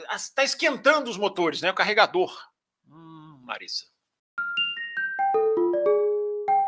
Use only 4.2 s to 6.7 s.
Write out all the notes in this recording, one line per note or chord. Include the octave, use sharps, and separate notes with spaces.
F6
F7
A#6
G6
G5
A4
F4
D5
G#4
G5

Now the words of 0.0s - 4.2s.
está esquentando os motores, né? O carregador. Marissa.